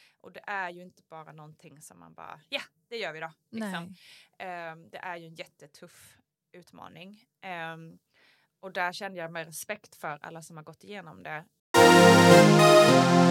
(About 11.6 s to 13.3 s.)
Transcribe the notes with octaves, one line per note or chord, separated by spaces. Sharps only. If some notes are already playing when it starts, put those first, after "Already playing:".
G#2 F3 C4 F4 A#4 A#5
D#3 G#3 F4 C5 C6
D#5 D#6
C3 F3 C4 F4